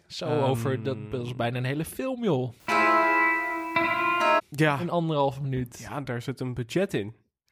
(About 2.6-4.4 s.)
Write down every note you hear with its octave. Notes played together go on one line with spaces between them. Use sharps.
E4 F4 G#4 C5 E5
E4
F4
D#4 G#4 C#5 E5